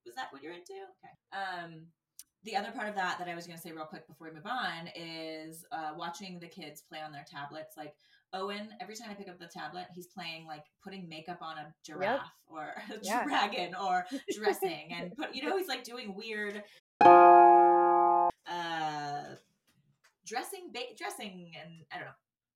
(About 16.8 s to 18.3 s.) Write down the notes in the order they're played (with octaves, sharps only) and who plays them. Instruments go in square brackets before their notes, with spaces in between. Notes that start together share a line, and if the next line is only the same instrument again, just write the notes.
[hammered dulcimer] F3 G#5